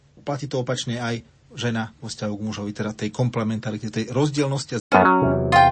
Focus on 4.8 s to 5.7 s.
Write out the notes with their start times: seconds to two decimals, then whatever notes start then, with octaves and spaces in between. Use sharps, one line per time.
4.92 F#2 B3 C#4 A5
5.05 F#3
5.22 E2 C3
5.52 F4 G5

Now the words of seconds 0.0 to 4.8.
platí to opačne aj žena vo vzťahu k mužovi, teda tej komplementarity, tej rozdielnosti a